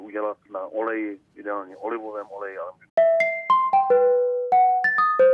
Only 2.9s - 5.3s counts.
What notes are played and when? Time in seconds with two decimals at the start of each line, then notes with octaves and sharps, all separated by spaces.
2.97 E5
3.20 C7
3.50 C6
3.73 G5
3.90 B4
4.52 F#5
4.84 A6
4.98 D#6
5.19 C5